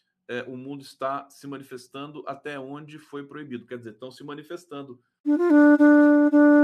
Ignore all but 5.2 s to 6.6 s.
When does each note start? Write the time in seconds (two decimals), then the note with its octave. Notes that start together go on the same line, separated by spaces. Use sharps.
5.26 D4
5.38 F4
5.50 D4
5.78 D4
6.31 D4